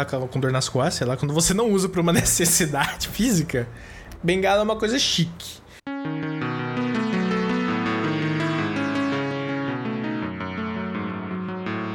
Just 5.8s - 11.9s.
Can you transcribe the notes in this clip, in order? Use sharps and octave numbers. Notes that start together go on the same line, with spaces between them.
C#4
D#3
D#3
B2
B2
B3
A3
F#3
A4
B3
A2
A2
D#3
D#3
E4
G#2
C#4
C#4
C#3
C#4
C#4
B2
A3
D#4
F#2
F#2
A3
F#3
G#2
G#2
F#3
F#3
A2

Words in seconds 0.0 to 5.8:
com com dor nas costas, sei lá, quando você não usa pra uma necessidade física, bengala é uma coisa chique,